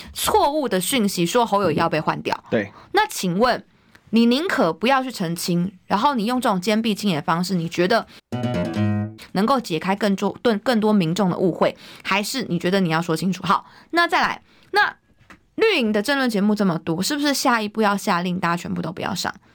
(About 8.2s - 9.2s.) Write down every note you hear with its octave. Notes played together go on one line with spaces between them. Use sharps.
B2
B2
F2
E2
G#2